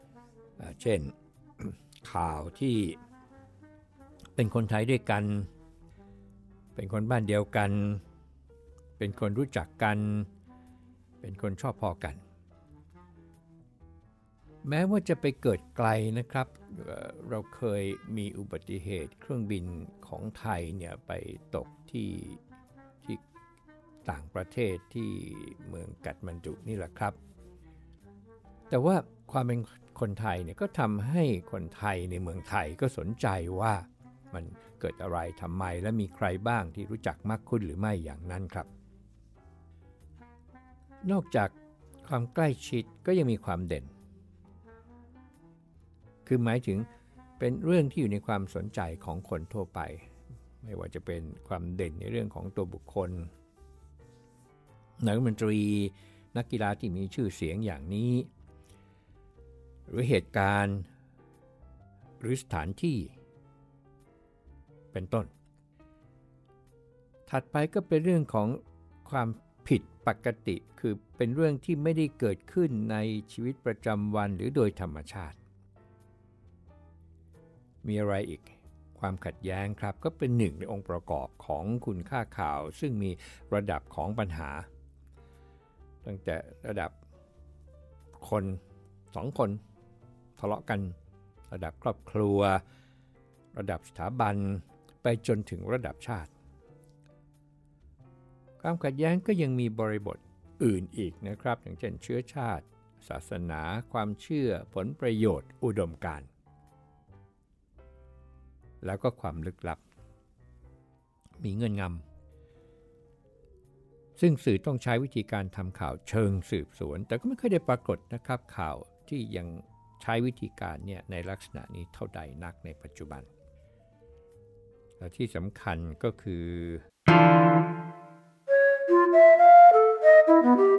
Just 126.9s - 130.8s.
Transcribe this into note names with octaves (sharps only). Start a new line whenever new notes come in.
D3 E3 F3 F4
C#5
F4
E5
F5
A4
D#5
E4
B3
G4